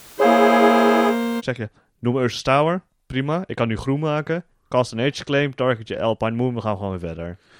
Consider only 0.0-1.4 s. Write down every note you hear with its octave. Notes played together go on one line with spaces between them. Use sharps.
A#3 E4 G#4 C5 C#5 F5